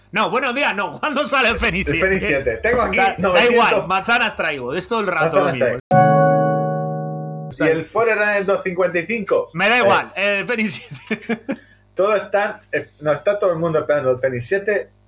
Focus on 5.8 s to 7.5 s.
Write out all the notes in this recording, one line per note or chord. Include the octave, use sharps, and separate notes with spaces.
C3 D#3 A3 C#5 F#5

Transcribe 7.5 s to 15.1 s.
Y el Forerunner 255. Me da Eh, igual, el Fenix 7. todo está, eh, no está todo el mundo esperando el Fenix 7.